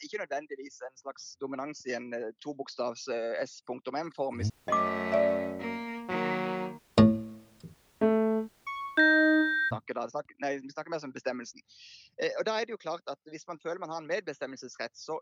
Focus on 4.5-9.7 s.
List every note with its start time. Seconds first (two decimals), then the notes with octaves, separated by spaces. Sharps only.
4.68 F#2 A3 C#4 D#5 D6
5.12 D5 E5
5.59 A#3
6.09 D#3 F#3 A#3
6.98 A2
8.01 A3
8.67 C#6
8.97 D#4 G6 A#6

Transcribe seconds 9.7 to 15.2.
snakker da. Nei, vi snakker mer om bestemmelsen. Og da er det jo klart at hvis man føler man har en medbestemmelsesrett, så